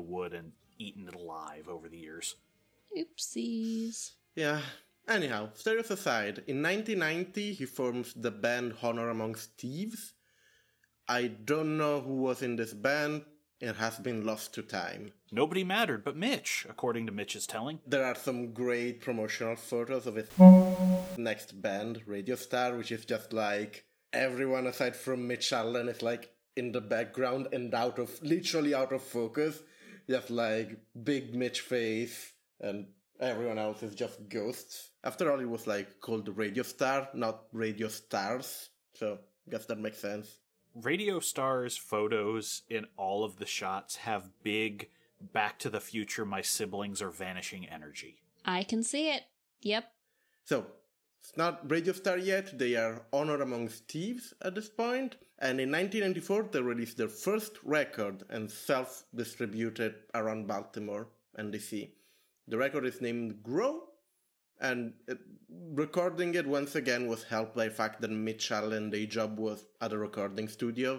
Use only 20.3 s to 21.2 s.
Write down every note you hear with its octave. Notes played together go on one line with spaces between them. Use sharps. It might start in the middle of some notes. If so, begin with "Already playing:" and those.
F#3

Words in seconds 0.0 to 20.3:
wood and eaten it alive over the years. Oopsies. Yeah. Anyhow, serious aside, in 1990 he forms the band Honor Amongst Thieves. I don't know who was in this band. It has been lost to time. Nobody mattered but Mitch, according to Mitch's telling. There are some great promotional photos of his